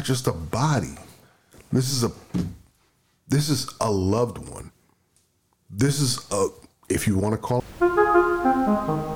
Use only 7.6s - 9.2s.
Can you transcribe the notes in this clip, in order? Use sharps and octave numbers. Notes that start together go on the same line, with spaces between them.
F4
G#4
F4
C4
G#3
D#3